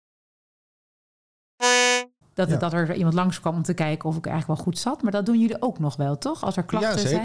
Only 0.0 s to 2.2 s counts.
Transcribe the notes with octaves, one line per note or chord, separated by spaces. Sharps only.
B3